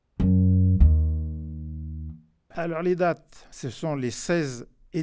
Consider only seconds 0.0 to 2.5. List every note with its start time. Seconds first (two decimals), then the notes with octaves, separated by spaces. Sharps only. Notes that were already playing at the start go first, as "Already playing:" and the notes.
0.20 F#2
0.80 D#2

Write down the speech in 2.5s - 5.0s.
Alors, les dates, ce sont les 16 et